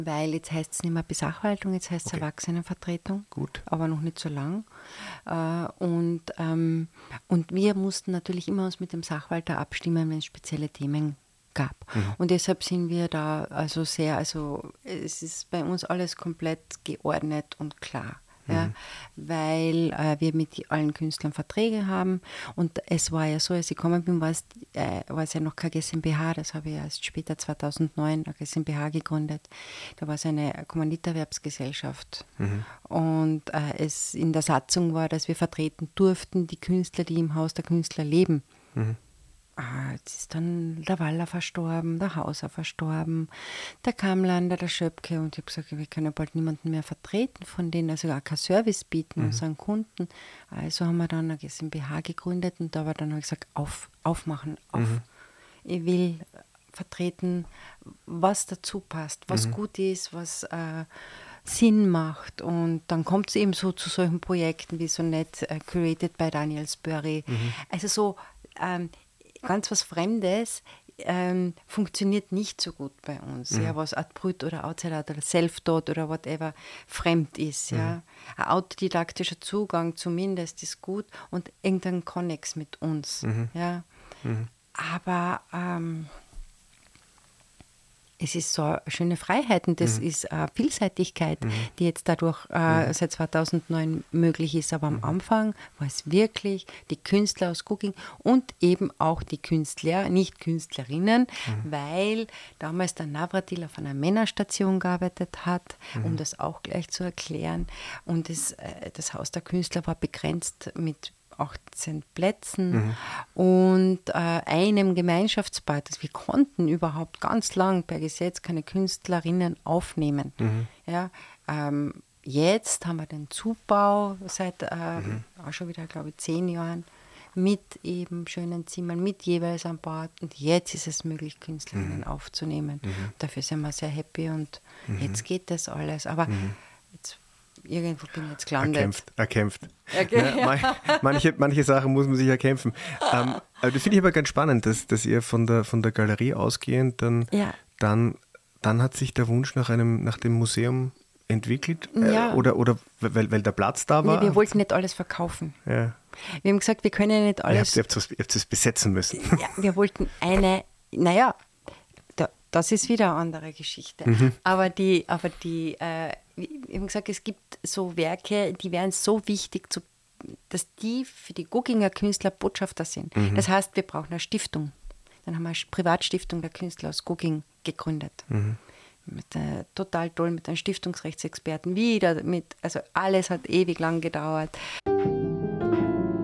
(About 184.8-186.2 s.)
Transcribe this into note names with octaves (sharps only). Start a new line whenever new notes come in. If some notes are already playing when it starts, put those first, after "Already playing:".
G2 G4
G#1
E3
G#3
A2 F4
E4
A1 F4
F#3